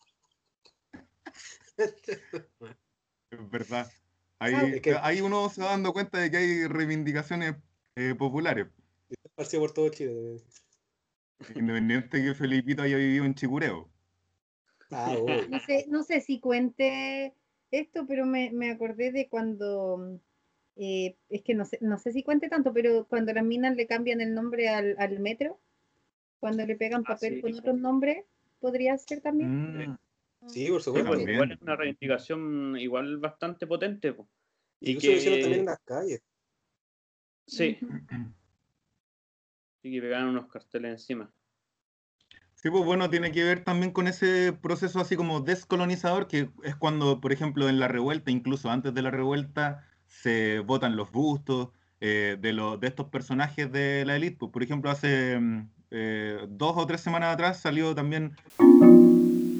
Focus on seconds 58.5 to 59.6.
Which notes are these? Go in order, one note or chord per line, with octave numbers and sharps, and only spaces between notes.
B3 C#4 D4 F4
F3 F#3 B3 D#4 F4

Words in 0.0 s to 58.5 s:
Es verdad. Ahí, uno se va dando cuenta de que hay reivindicaciones eh, populares. por todo Chile. Independiente que Felipito haya vivido en Chicureo. Ah, no, sé, no sé si cuente esto, pero me, acordé de cuando, eh, es que no sé, no sé si cuente tanto, pero cuando las minas le cambian el nombre al, metro, cuando le pegan ah, papel con otro nombre, podría ser también. Mm. Sí, por supuesto. Pues, igual es una reivindicación igual bastante potente. Y que... hicieron también en las calles. Sí. y que pegaron unos carteles encima. Sí, pues bueno, tiene que ver también con ese proceso así como descolonizador, que es cuando, por ejemplo, en la revuelta, incluso antes de la revuelta, se votan los bustos eh, de, de estos personajes de la élite. Pues, por ejemplo, hace mm, eh, dos o tres semanas atrás salió también,